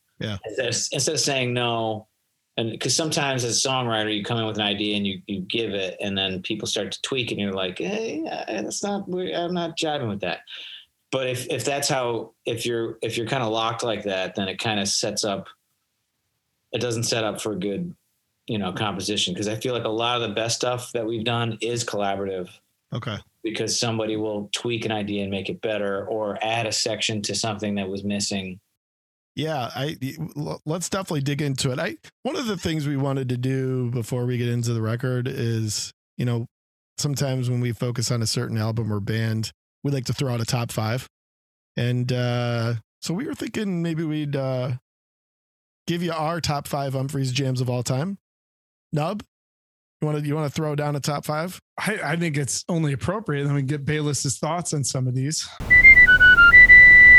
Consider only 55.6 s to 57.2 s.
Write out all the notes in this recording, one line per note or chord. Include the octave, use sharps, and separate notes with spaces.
B6
C7
B6
F#6
F#6
F6
B6
B6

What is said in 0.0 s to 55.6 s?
Yeah. Instead of, instead of saying no, and because sometimes as a songwriter, you come in with an idea and you, you give it, and then people start to tweak, and you're like, hey, that's not, I'm not jiving with that. But if if that's how, if you're if you're kind of locked like that, then it kind of sets up. It doesn't set up for a good, you know, composition because I feel like a lot of the best stuff that we've done is collaborative Okay. because somebody will tweak an idea and make it better or add a section to something that was missing. Yeah, I let's definitely dig into it. I one of the things we wanted to do before we get into the record is, you know, sometimes when we focus on a certain album or band, we like to throw out a top 5. And uh so we were thinking maybe we'd uh give you our top 5 Umphrey's jams of all time. Nub, you want to you want to throw down a top 5? I, I think it's only appropriate. Then we get Bayliss's thoughts on some of these.